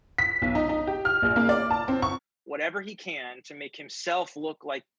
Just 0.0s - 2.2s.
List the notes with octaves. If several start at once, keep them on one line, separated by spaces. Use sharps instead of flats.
B6
B1
D#4
D#4
G4
F6
A#1
A#3
D5
A5
C4
C#6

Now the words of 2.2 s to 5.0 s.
whatever he can to make himself look like,